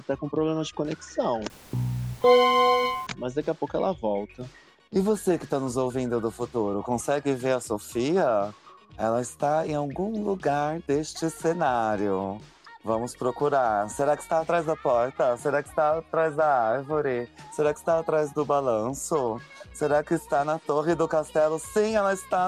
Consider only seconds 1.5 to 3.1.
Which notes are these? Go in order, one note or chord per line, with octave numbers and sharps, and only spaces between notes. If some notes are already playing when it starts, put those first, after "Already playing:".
B1
B3 F#5 C6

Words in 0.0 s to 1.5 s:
estar com problemas de conexão.